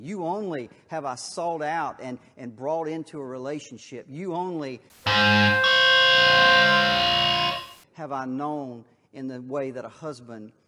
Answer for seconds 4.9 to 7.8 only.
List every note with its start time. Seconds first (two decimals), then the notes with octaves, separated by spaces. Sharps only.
5.07 G#2 C5
5.64 F4 C#5